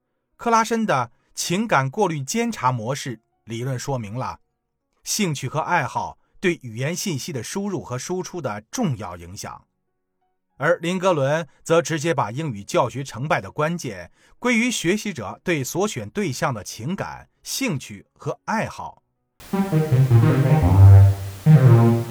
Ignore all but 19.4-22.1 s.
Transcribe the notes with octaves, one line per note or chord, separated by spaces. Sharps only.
G3
D#3
C3
A#2
D#3
C3
C3
D#3
F2
G2
D#3
C3
A#2